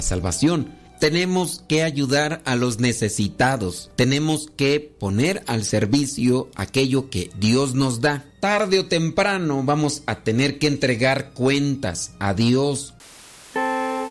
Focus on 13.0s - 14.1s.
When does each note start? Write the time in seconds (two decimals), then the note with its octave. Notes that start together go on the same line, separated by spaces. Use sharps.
13.56 C4 A4